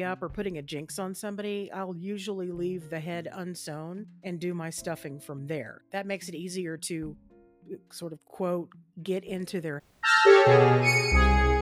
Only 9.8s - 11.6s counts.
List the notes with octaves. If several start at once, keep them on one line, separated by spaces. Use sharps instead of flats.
A5 E6 F6 G6 A#6
G4 A4 C#5
B2 G#4
C#7 D#7
C2 G#4